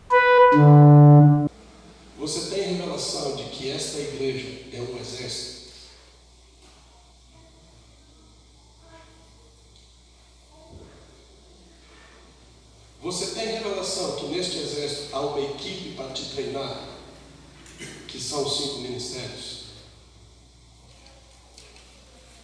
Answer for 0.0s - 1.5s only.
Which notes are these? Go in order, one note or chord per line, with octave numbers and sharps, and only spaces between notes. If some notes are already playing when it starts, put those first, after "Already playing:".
B4
D3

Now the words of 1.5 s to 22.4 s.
você tem revelação de que esta igreja é um exército? Você tem revelação que neste exército há uma equipe para te treinar, que são os cinco ministérios?